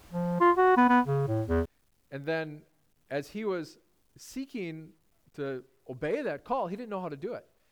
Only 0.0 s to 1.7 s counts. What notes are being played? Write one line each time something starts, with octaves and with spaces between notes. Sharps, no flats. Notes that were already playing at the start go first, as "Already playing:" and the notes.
F3
F4
F#4
B3
B3
C#3
A2
E2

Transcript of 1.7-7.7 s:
And then, as he was seeking to obey that call, he didn't know how to do it.